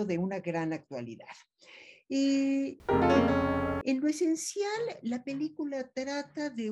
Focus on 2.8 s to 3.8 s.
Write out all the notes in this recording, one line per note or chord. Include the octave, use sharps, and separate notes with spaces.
F1 F2 C#3 G4 A#4
F4 A4
C#4
A#3
C#4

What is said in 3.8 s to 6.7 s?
en lo esencial, la película trata de